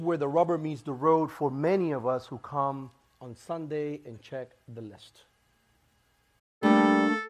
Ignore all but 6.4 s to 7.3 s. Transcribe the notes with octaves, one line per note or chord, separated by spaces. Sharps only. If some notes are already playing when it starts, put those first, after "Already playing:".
G3 A3 A#3 D4 A4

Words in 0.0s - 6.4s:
where the rubber meets the road for many of us who come on Sunday and check the list.